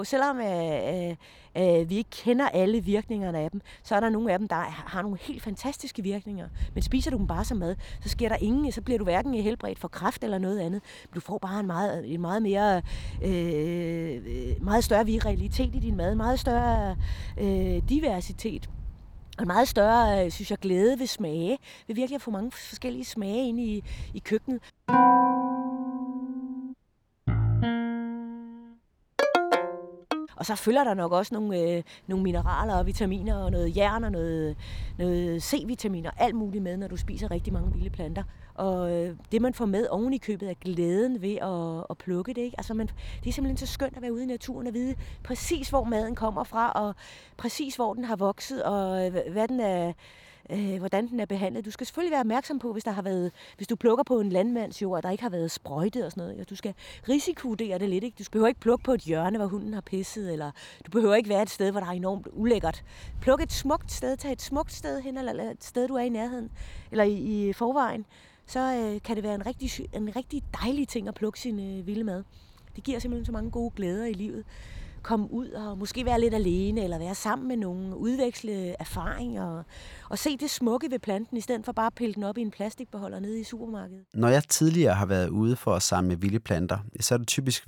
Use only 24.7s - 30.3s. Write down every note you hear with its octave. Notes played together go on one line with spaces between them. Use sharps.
B3 C4
A1
A#3
C#5 D5
F4
F3 F#3 F5
D#4